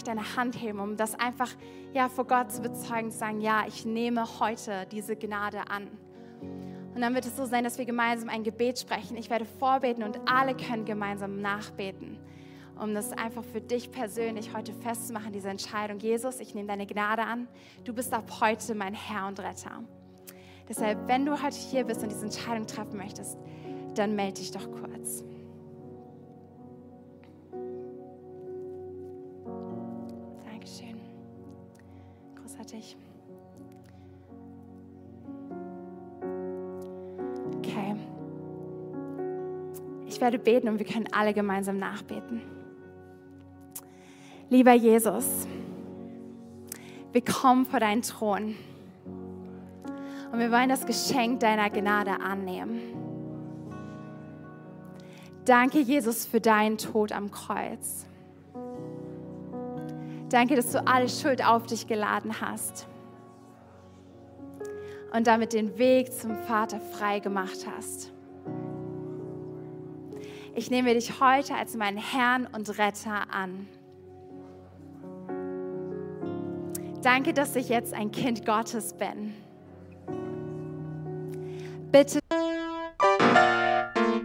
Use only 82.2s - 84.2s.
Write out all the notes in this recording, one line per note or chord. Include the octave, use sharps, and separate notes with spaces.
E4
G4 D5 B5 D6
A#2 D3 F3 G3 A#3 B3
A#2 D#5 F5 F#5 F6 A6
A3 A#3 F4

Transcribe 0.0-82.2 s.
deine Hand heben, um das einfach ja, vor Gott zu bezeugen, zu sagen, ja, ich nehme heute diese Gnade an. Und dann wird es so sein, dass wir gemeinsam ein Gebet sprechen. Ich werde vorbeten und alle können gemeinsam nachbeten, um das einfach für dich persönlich heute festzumachen, diese Entscheidung. Jesus, ich nehme deine Gnade an. Du bist ab heute mein Herr und Retter. Deshalb, wenn du heute hier bist und diese Entscheidung treffen möchtest, dann melde dich doch kurz. Ich werde beten und wir können alle gemeinsam nachbeten. Lieber Jesus, wir kommen vor deinen Thron und wir wollen das Geschenk deiner Gnade annehmen. Danke, Jesus, für deinen Tod am Kreuz. Danke, dass du alle Schuld auf dich geladen hast und damit den Weg zum Vater frei gemacht hast. Ich nehme dich heute als meinen Herrn und Retter an. Danke, dass ich jetzt ein Kind Gottes bin. Bitte